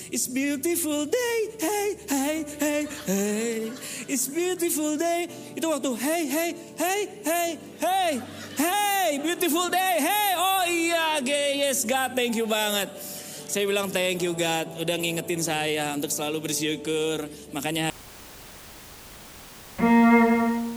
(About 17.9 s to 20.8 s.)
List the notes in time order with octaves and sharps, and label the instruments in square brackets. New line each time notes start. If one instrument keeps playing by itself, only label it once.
[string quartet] A#3